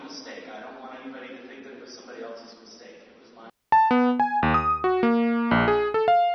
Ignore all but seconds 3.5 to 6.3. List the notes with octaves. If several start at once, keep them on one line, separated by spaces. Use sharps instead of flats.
A5
B3
G#5
D#2
D#6
F#4
A#3
A#1
G#4
A4
F5